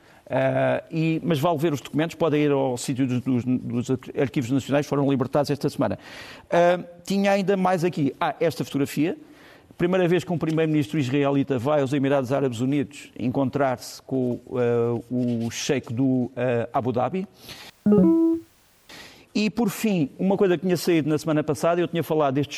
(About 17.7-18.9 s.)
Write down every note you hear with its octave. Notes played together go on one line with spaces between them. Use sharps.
G#3
G#4
F#3
E4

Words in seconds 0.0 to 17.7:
Uh, e, mas vale ver os documentos, podem ir ao sítio dos, dos, arquivos nacionais, foram libertados esta semana. Uh, tinha ainda mais aqui, ah, esta fotografia, Primeira vez que um primeiro-ministro israelita vai aos Emirados Árabes Unidos encontrar-se com uh, o sheik do Abu Dhabi.